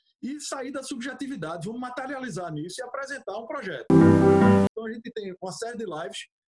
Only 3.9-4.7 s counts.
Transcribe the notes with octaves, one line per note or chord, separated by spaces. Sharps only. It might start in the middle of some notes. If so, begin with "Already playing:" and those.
Already playing: G2 E3 G3 C4
G2
G3
G2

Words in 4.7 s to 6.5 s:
Então a gente tem uma série de lives